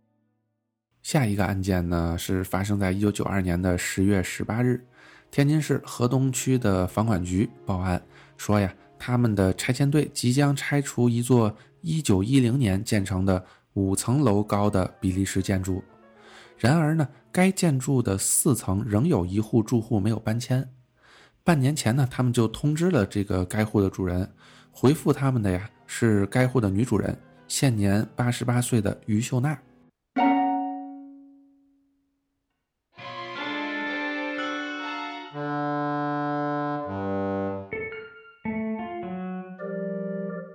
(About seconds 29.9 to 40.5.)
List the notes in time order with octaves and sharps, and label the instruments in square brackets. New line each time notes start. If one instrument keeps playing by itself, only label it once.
[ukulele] C#4 F#5 A#5
[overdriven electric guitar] B2 C#5 [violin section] F4 B5 C6
[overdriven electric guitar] G#3 [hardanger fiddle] D4 A4 [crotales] F6
[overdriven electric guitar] G4 [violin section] C5 G5
[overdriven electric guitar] F#4 [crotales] E6 F#6 F#7
[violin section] F5 A5 A#5
[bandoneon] D3
G2
[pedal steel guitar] A4
F6
A3
F4
F#3
[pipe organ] F3 G3 G4 A#4 D5